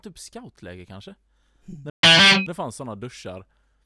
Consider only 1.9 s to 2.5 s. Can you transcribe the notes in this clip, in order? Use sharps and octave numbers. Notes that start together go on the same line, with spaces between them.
E3
G3